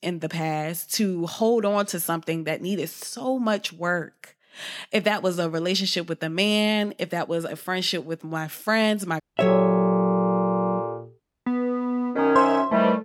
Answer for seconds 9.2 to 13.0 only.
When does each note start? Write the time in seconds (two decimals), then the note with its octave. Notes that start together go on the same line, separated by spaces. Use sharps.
9.39 A#2 F#3 G4 A4 C#5 E5
11.46 B3
12.15 F#2 D#3 C#4
12.36 C5 E5
12.71 D#3 E3 G3 A3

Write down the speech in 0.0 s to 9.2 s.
in the past to hold on to something that needed so much work if that was a relationship with a man, if that was a friendship with my friends, my